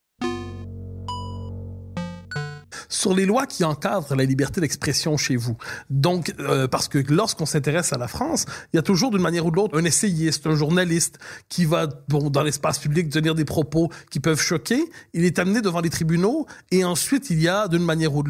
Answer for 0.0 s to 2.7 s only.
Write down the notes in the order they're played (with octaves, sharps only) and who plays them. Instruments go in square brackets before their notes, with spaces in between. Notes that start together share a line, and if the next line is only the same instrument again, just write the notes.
[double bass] F#1 [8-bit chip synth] B3 F4
[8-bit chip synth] B5
F3
D3 F#6